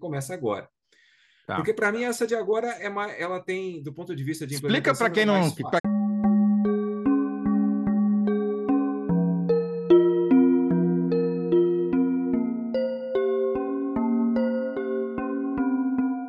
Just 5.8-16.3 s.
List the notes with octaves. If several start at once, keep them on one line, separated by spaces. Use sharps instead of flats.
G#3
G#3
G#4
C#4
G#3
G#3
G#4
C#4
F3
A#4
F4
C4
F3
A#4
F4
C4
A#3
C5
G4
C#4
A#3
C5
G4
C#4
C4
C4